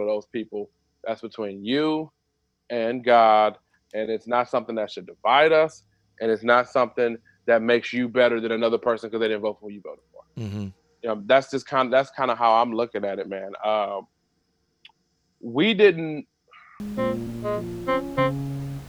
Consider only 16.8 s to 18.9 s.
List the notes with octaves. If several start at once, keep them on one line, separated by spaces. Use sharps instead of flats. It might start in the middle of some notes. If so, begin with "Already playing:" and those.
Already playing: G#3
A#2 C4
A#2
G#3
F3
C4 C#4
C#3 C4